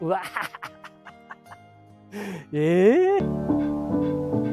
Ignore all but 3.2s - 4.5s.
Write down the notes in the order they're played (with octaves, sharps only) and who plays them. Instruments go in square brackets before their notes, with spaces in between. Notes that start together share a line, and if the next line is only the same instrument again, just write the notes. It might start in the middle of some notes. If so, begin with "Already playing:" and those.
Already playing: [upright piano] D2 D3 F#3 A3 D5
D2 D3 A3 D4
F#2 D3 B3 D4 B4
B2 A3 D4